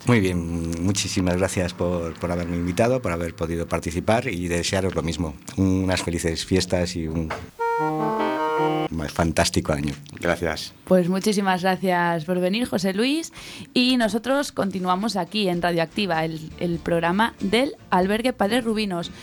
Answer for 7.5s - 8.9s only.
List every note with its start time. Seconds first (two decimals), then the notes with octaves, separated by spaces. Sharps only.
7.60 A#4
7.79 D#3
7.99 A#2 A3
8.18 C3 D#4
8.37 D#3 A#4
8.58 D#3 F3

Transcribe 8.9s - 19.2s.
fantástico año. Gracias. Pues muchísimas gracias por venir, José Luis. Y nosotros continuamos aquí en Radioactiva, el, el programa del Albergue Padres Rubinos.